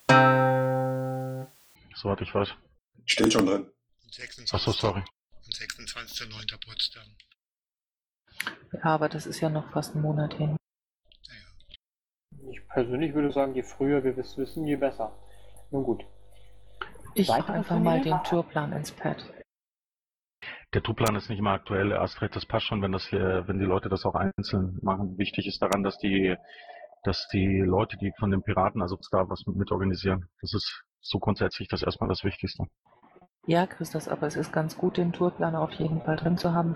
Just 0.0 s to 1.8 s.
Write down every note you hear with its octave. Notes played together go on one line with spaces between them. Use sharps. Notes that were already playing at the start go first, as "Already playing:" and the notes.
C3 C4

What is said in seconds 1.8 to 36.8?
soweit ich weiß. Steht schon drin. Und 26. Ach so, sorry. Und 26.09. Potsdam. Ja, aber das ist ja noch fast ein Monat hin. Ich persönlich würde sagen, je früher wir es wissen, je besser. Nun gut. Ich mache einfach mal den Tourplan ins Pad. Der Tourplan ist nicht mehr aktuell, Astrid, das passt schon, wenn das hier, wenn die Leute das auch einzeln machen. Wichtig ist daran, dass die, dass die Leute, die von den Piraten, also da was mit, mitorganisieren, das ist so grundsätzlich das erstmal das Wichtigste. Ja, Christus, aber es ist ganz gut, den Tourplan auf jeden Fall drin zu haben,